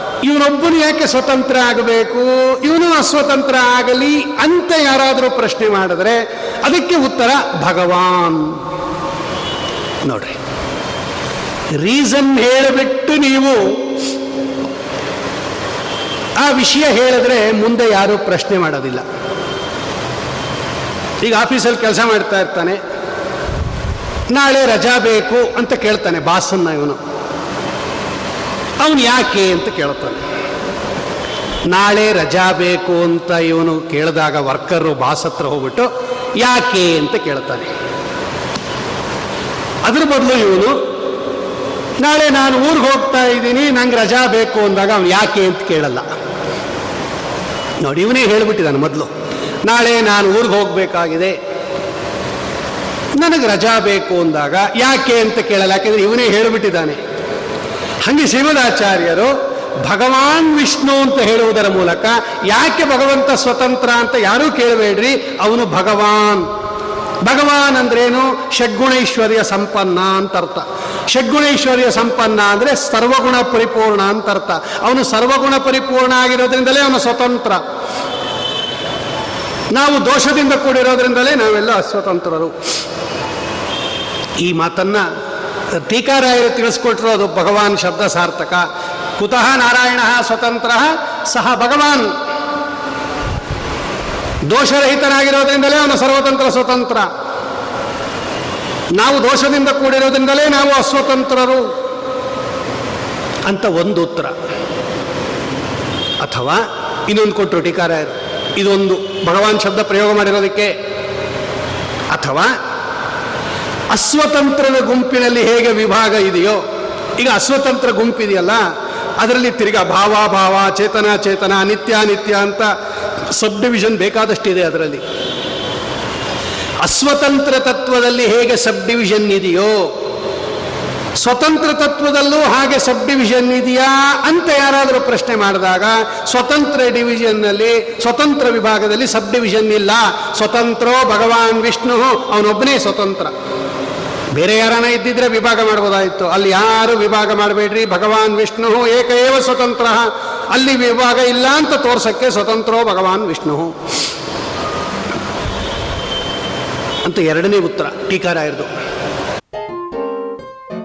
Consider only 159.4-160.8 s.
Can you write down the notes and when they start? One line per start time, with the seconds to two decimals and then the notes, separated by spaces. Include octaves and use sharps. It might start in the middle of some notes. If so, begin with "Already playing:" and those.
159.53 G#4 D#5 F5 F#5 A5
159.69 F4
159.92 G#3 C4 C#4 G4 A4 A#4
160.39 C5
160.70 F3 A3 F#4 D5 D#5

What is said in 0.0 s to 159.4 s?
ಇವನೊಬ್ಬನು ಯಾಕೆ ಸ್ವತಂತ್ರ ಆಗಬೇಕು? ಇವನು ಅಸ್ವತಂತ್ರ ಆಗಲಿ ಅಂತ ಯಾರಾದರೂ ಪ್ರಶ್ನೆ ಮಾಡಿದ್ರೆ ಅದಕ್ಕೆ ಉತ್ತರ ಭಗವಾನ್. ನೋಡ್ರಿ ರೀಸನ್ ಹೇಳಿಬಿಟ್ಟು ನೀವು ಆ ವಿಷಯ ಹೇಳಿದ್ರೆ ಮುಂದೆ ಯಾರೂ ಪ್ರಶ್ನೆ ಮಾಡೋದಿಲ್ಲ. ಈಗ ಆಫೀಸಲ್ಲಿ ಕೆಲಸ ಮಾಡ್ತಾ ಇರ್ತಾನೆ, ನಾಳೆ ರಜಾ ಬೇಕು ಅಂತ ಕೇಳ್ತಾನೆ, ಬಾಸನ್ನ ಇವನು. ಅವನು ಯಾಕೆ ಅಂತ ಕೇಳ್ತಾನೆ ನಾಳೆ ರಜಾ ಬೇಕು ಅಂತ ಇವನು ಕೇಳಿದಾಗ ವರ್ಕರು ಬಾಸ್ ಹತ್ರ ಹೋಗ್ಬಿಟ್ಟು, ಯಾಕೆ? ಅಂತ ಕೇಳ್ತಾನೆ ಅದ್ರ ಬದಲು ಇವನು, ನಾಳೆ ನಾನು ಊರಿಗೆ ಹೋಗ್ತಾ ಇದ್ದೀನಿ, ನಂಗೆ ರಜಾ ಬೇಕು ಅಂದಾಗ ಅವನು ಯಾಕೆ ಅಂತ ಕೇಳಲ್ಲ. ನೋಡಿ, ಇವನೇ ಹೇಳ್ಬಿಟ್ಟಿದ್ದಾನೆ ಮೊದಲು, ನಾಳೆ ನಾನು ಊರಿಗೆ ಹೋಗಬೇಕಾಗಿದೆ, ನನಗೆ ರಜಾ ಬೇಕು ಅಂದಾಗ ಯಾಕೆ ಅಂತ ಕೇಳಲ್ಲ. ಯಾಕೆಂದ್ರೆ ಇವನೇ ಹೇಳಿಬಿಟ್ಟಿದ್ದಾನೆ. ಹಂಗೆ ಶ್ರೀಮದಾಚಾರ್ಯರು ಭಗವಾನ್ ವಿಷ್ಣು ಅಂತ ಹೇಳುವುದರ ಮೂಲಕ ಯಾಕೆ ಭಗವಂತ ಸ್ವತಂತ್ರ ಅಂತ ಯಾರೂ ಕೇಳಬೇಡ್ರಿ, ಅವನು ಭಗವಾನ್. ಭಗವಾನ್ ಅಂದ್ರೇನು? ಷಡ್ಗುಣೈಶ್ವರ್ಯ ಸಂಪನ್ನ ಅಂತ ಅರ್ಥ. ಷಡ್ಗುಣೈಶ್ವರ್ಯ ಸಂಪನ್ನ ಅಂದರೆ ಸರ್ವಗುಣ ಪರಿಪೂರ್ಣ ಅಂತ ಅರ್ಥ. ಅವನು ಸರ್ವಗುಣ ಪರಿಪೂರ್ಣ ಆಗಿರೋದ್ರಿಂದಲೇ ಅವನು ಸ್ವತಂತ್ರ. ನಾವು ದೋಷದಿಂದ ಕೂಡಿರೋದ್ರಿಂದಲೇ ನಾವೆಲ್ಲ ಅಸ್ವತಂತ್ರರು. ಈ ಮಾತನ್ನ ಟೀಕಾರಾಯರು ತಿಳಿಸ್ಕೊಟ್ರು ಅದು ಭಗವಾನ್ ಶಬ್ದ ಸಾರ್ಥಕ. ಕುತಃ ನಾರಾಯಣ ಸ್ವತಂತ್ರ ಸಹ ಭಗವಾನ್. ದೋಷರಹಿತನಾಗಿರೋದ್ರಿಂದಲೇ ಅವನು ಸರ್ವತಂತ್ರ ಸ್ವತಂತ್ರ. ನಾವು ದೋಷದಿಂದ ಕೂಡಿರೋದ್ರಿಂದಲೇ ನಾವು ಅಸ್ವತಂತ್ರರು ಅಂತ ಒಂದು ಉತ್ತರ. ಅಥವಾ ಇನ್ನೊಂದು ಕೊಟ್ಟರು ಟೀಕಾರಾಯರು. ಇದೊಂದು ಭಗವಾನ್ ಶಬ್ದ ಪ್ರಯೋಗ ಮಾಡಿರೋದಕ್ಕೆ. ಅಥವಾ ಅಸ್ವತಂತ್ರದ ಗುಂಪಿನಲ್ಲಿ ಹೇಗೆ ವಿಭಾಗ ಇದೆಯೋ, ಈಗ ಅಸ್ವತಂತ್ರ ಗುಂಪಿದೆಯಲ್ಲ, ಅದರಲ್ಲಿ ತಿರ್ಗಾ ಭಾವ ಭಾವ, ಚೇತನ ಚೇತನ, ನಿತ್ಯ ನಿತ್ಯ ಅಂತ ಸಬ್ ಡಿವಿಷನ್ ಬೇಕಾದಷ್ಟಿದೆ ಅದರಲ್ಲಿ. ಅಸ್ವತಂತ್ರ ತತ್ವದಲ್ಲಿ ಹೇಗೆ ಸಬ್ ಡಿವಿಷನ್ ಇದೆಯೋ, ಸ್ವತಂತ್ರ ತತ್ವದಲ್ಲೂ ಹಾಗೆ ಸಬ್ ಡಿವಿಷನ್ ಇದೆಯಾ ಅಂತ ಯಾರಾದರೂ ಪ್ರಶ್ನೆ ಮಾಡಿದಾಗ, ಸ್ವತಂತ್ರ ಡಿವಿಷನ್ನಲ್ಲಿ, ಸ್ವತಂತ್ರ ವಿಭಾಗದಲ್ಲಿ ಸಬ್ ಡಿವಿಷನ್ ಇಲ್ಲ. ಸ್ವತಂತ್ರೋ ಭಗವಾನ್ ವಿಷ್ಣು, ಅವನೊಬ್ಬನೇ ಸ್ವತಂತ್ರ. ಬೇರೆ ಯಾರನ ಇದ್ದಿದ್ರೆ ವಿಭಾಗ ಮಾಡ್ಬೋದಾಯಿತು ಅಲ್ಲಿ ಯಾರು ವಿಭಾಗ ಮಾಡಬೇಡ್ರಿ? ಭಗವಾನ್ ವಿಷ್ಣು ಏಕಏವ ಸ್ವತಂತ್ರ. ಅಲ್ಲಿ ವಿಭಾಗ ಇಲ್ಲ ಅಂತ ತೋರ್ಸಕ್ಕೆ ಸ್ವತಂತ್ರೋ ಭಗವಾನ್ ವಿಷ್ಣು. ಅಂತ ಎರಡನೇ ಉತ್ತರ, ಟೀಕಾರಾಯರ್ದು.